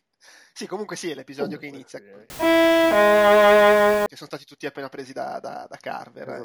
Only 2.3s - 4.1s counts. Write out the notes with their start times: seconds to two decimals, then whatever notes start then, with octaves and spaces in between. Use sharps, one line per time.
2.41 E4
2.94 G#3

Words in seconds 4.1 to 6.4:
che sono stati tutti appena presi da, da, da Carver esatto.